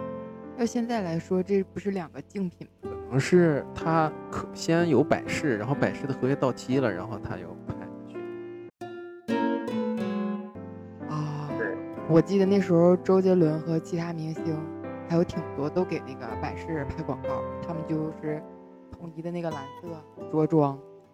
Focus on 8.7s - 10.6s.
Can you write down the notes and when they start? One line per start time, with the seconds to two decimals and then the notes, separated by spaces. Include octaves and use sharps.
8.81 F4
9.28 A#3 C4 C#4 E4 A#4
9.67 A3 B4
9.97 F#3 G#3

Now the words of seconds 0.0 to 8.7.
要现在来说，这不是两个竞品吗？可能是他可先有百事，然后百事的合约到期了，然后他又拍下去。